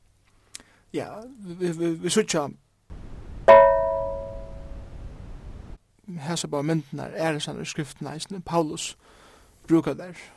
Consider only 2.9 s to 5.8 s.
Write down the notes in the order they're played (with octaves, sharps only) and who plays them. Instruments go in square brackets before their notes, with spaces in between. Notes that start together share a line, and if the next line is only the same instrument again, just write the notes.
[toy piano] C#5 E5 A#5 B5